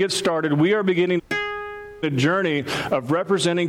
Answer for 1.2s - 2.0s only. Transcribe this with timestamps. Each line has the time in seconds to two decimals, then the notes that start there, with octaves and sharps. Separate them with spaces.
1.31 G#4